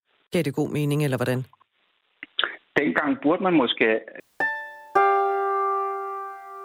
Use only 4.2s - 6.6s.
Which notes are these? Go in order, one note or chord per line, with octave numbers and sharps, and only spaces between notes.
A5
G4 F5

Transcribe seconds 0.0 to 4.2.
gav det god mening, eller hvordan? Dengang burde man måske